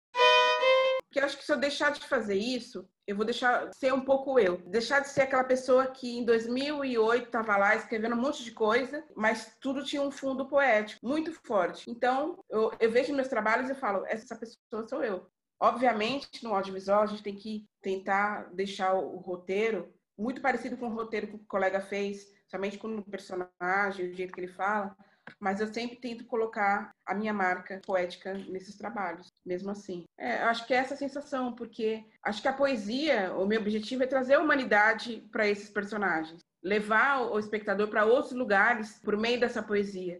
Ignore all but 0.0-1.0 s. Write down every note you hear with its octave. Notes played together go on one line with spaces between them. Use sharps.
B4 D#5
C5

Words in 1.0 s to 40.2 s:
Porque acho que se eu deixar de fazer isso, eu vou deixar ser um pouco eu. Deixar de ser aquela pessoa que em 2008 estava lá escrevendo um monte de coisa, mas tudo tinha um fundo poético muito forte. Então, eu, eu vejo meus trabalhos e falo, essa pessoa sou eu. Obviamente, no audiovisual, a gente tem que tentar deixar o, o roteiro muito parecido com o roteiro que o colega fez, somente com o personagem, o jeito que ele fala, mas eu sempre tento colocar a minha marca poética nesses trabalhos, mesmo assim. É, eu acho que é essa sensação, porque acho que a poesia, o meu objetivo é trazer a humanidade para esses personagens levar o espectador para outros lugares por meio dessa poesia.